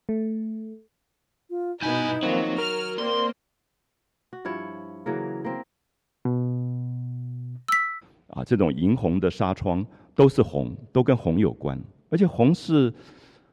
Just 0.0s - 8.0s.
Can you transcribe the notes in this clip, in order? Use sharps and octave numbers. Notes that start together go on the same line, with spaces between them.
A3
F4
G2 B2 B3 D#4 E4 G#5 G6
D#3 F3 F#3 A#3 C4
A#4 F6
A#3 C4 D5 C6
F#4
G2 F3 E4 C#5
C#3 E3 F#3 A#3
A#3 C4
B2
E6 B6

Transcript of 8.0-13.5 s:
啊，这种银红的纱窗都是红，都跟红有关。而且红是